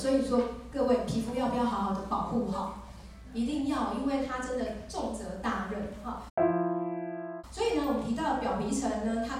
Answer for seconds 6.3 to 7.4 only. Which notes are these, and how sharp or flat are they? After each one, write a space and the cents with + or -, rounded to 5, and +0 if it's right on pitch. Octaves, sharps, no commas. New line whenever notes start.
F3 +0 E4 +0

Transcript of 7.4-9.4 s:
所以呢，我们提到的表皮层，